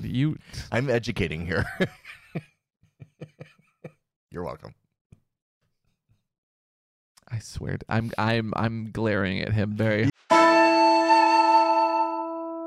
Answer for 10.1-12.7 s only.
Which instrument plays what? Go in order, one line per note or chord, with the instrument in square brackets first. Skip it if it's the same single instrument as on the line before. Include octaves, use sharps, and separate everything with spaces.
[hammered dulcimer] E4 [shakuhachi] A5